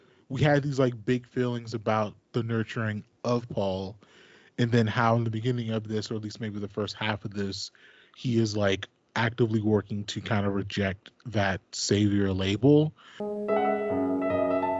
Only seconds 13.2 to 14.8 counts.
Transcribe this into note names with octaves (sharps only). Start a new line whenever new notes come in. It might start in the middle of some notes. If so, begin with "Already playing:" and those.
Already playing: G#3
G#3 E5
F#5
E5
F#2
E5
F#2 D#5
E5
A5